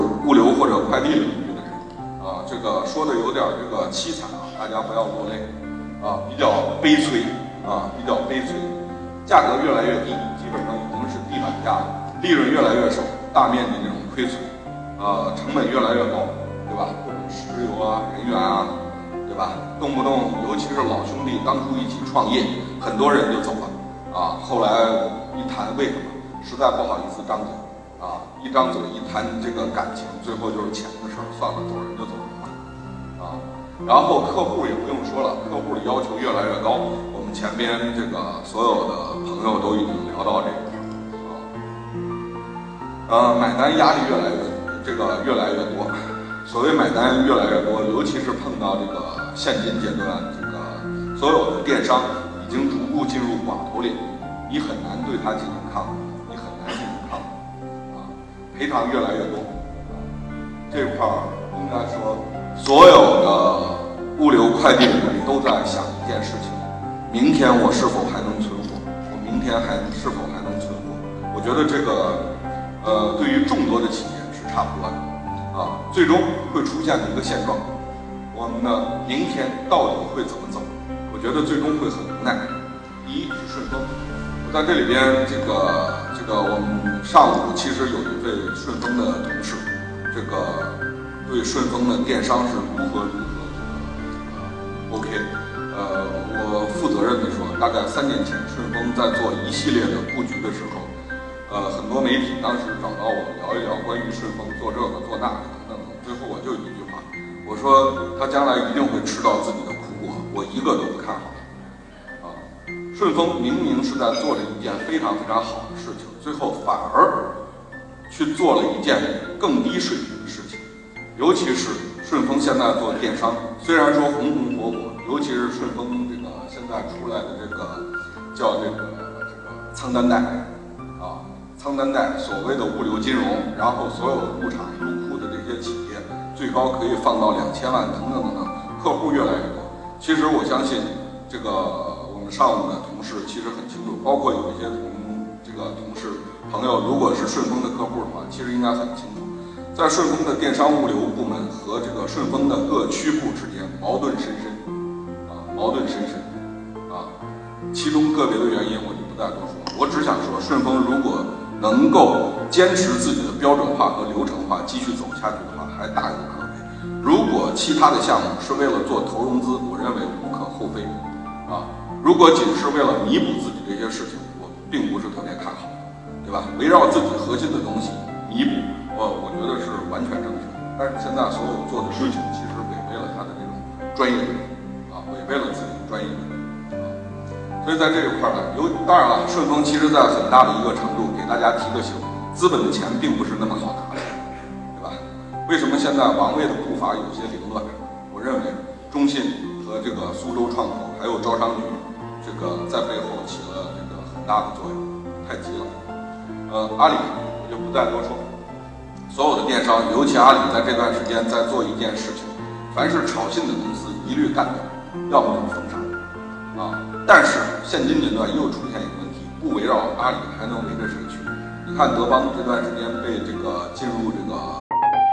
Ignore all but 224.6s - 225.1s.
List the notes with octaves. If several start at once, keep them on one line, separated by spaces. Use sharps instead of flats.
A#5
G#5
G5